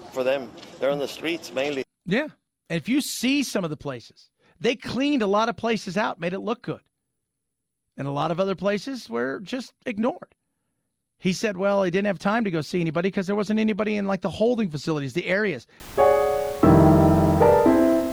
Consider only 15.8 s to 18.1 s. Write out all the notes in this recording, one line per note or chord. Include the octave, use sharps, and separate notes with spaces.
G#4 C#5 D5 F#5 G#5
F1 D#3 G3 E4 E6
G#4 A#4 B4 D5 A5
C4 E4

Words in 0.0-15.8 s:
for them. They're on the streets mainly. Yeah, and if you see some of the places, they cleaned a lot of places out, made it look good, and a lot of other places were just ignored. He said, well, he didn't have time to go see anybody because there wasn't anybody in like the holding facilities, the areas.